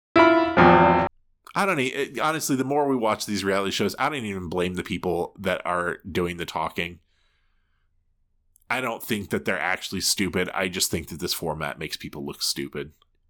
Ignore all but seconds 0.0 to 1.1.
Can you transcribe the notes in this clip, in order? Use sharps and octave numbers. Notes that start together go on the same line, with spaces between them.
E4 F4 B5
G#1 E2 F3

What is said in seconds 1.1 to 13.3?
I don't e- honestly. The more we watch these reality shows, I don't even blame the people that are doing the talking. I don't think that they're actually stupid. I just think that this format makes people look stupid.